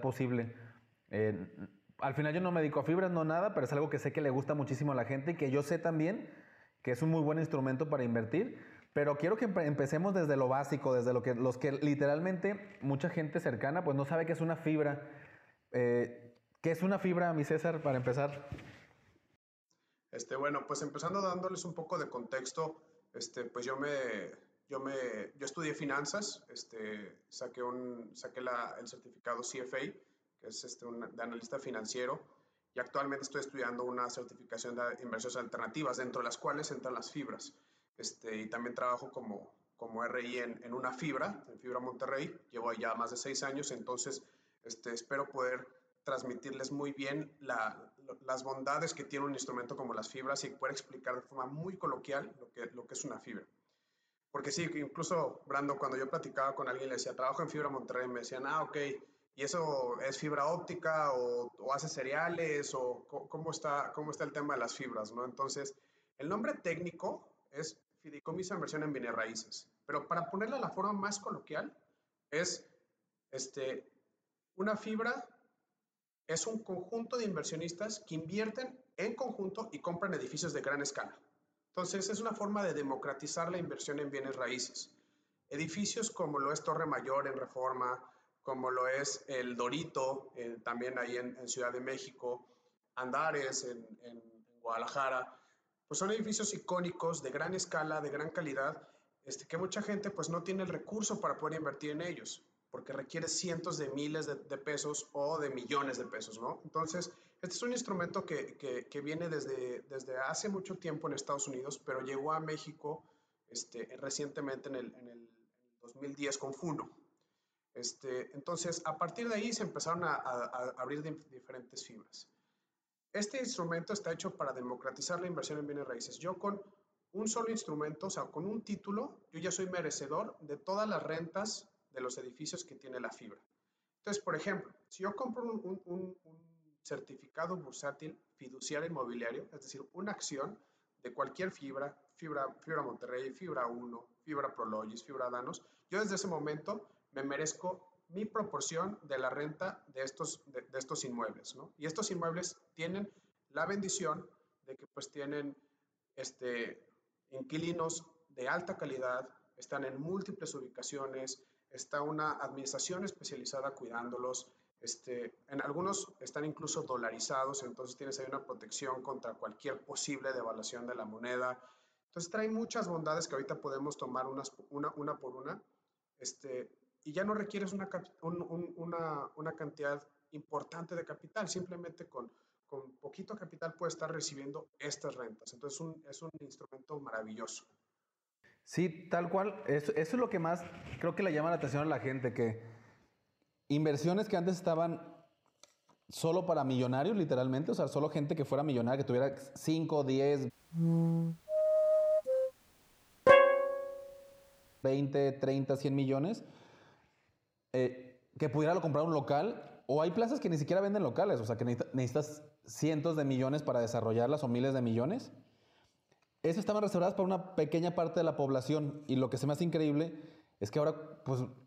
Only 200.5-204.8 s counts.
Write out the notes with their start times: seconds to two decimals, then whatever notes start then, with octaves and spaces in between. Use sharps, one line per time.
200.72 E3
201.49 D#5
202.26 C5
203.27 C5 C#5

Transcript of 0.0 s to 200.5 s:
posible. Eh, al final yo no me dedico a fibras, no nada, pero es algo que sé que le gusta muchísimo a la gente y que yo sé también que es un muy buen instrumento para invertir. Pero quiero que empecemos desde lo básico, desde lo que los que literalmente mucha gente cercana pues no sabe qué es una fibra. Eh, ¿Qué es una fibra, mi César, para empezar? Este, bueno, pues empezando dándoles un poco de contexto, este, pues yo me, yo, me, yo estudié finanzas, este, saqué, un, saqué la, el certificado CFA, que es este, un, de analista financiero, y actualmente estoy estudiando una certificación de inversiones alternativas, dentro de las cuales entran las fibras. Este, y también trabajo como, como RI en, en una fibra, en Fibra Monterrey. Llevo ya más de seis años, entonces este, espero poder transmitirles muy bien la, las bondades que tiene un instrumento como las fibras y poder explicar de forma muy coloquial lo que, lo que es una fibra. Porque sí, incluso, Brando, cuando yo platicaba con alguien, le decía, trabajo en Fibra Monterrey, me decían, ah, ok, ¿y eso es fibra óptica o, o hace cereales o cómo está, cómo está el tema de las fibras, ¿no? Entonces, el nombre técnico es Fideicomiso de Inversión en Bienes Raíces, pero para ponerlo de la forma más coloquial, es este, una fibra es un conjunto de inversionistas que invierten en conjunto y compran edificios de gran escala. Entonces, es una forma de democratizar la inversión en bienes raíces. Edificios como lo es Torre Mayor en Reforma, como lo es el Dorito, eh, también ahí en, Ciudad de México, Andares en, Guadalajara, pues son edificios icónicos de gran escala, de gran calidad, este, que mucha gente pues no tiene el recurso para poder invertir en ellos porque requiere cientos de miles de, pesos o de millones de pesos, ¿no? Entonces, este es un instrumento que, que, viene desde, desde hace mucho tiempo en Estados Unidos, pero llegó a México este, recientemente en el, en el 2010 con Funo. Este, entonces, a partir de ahí se empezaron a, a, abrir diferentes fibras. Este instrumento está hecho para democratizar la inversión en bienes raíces. Yo con un solo instrumento, o sea, con un título, yo ya soy merecedor de todas las rentas de los edificios que tiene la fibra. Entonces, por ejemplo, si yo compro un, certificado bursátil fiduciario inmobiliario, es decir, una acción de cualquier fibra, fibra, fibra Monterrey, fibra 1, fibra Prologis, fibra Danos, yo desde ese momento me merezco mi proporción de la renta de estos, de, estos inmuebles, ¿no? Y estos inmuebles tienen la bendición de que pues tienen este, inquilinos de alta calidad, están en múltiples ubicaciones, está una administración especializada cuidándolos. Este, en algunos están incluso dolarizados, entonces tienes ahí una protección contra cualquier posible devaluación de la moneda. Entonces trae muchas bondades que ahorita podemos tomar unas, una, una por una, este, y ya no requieres una, una, una cantidad importante de capital, simplemente con, con poquito capital puedes estar recibiendo estas rentas. Entonces un, es un instrumento maravilloso. Sí, tal cual. Eso, es lo que más creo que le llama la atención a la gente, que inversiones que antes estaban solo para millonarios, literalmente, o sea, solo gente que fuera millonaria, que tuviera 5, 10,